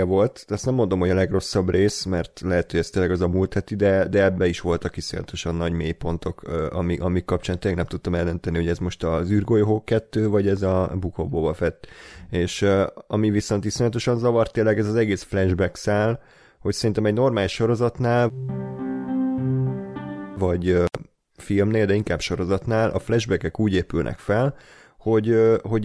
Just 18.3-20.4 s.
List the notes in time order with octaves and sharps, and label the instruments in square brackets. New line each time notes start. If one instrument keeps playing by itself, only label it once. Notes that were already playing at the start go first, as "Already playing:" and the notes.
Already playing: [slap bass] C3
G3
C4
C4
C3
G3
D4